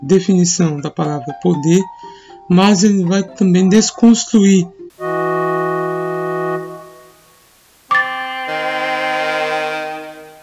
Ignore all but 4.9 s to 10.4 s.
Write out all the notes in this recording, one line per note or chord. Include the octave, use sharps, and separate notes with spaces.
E3 F#4 D#5
C4 D6 A6
D#3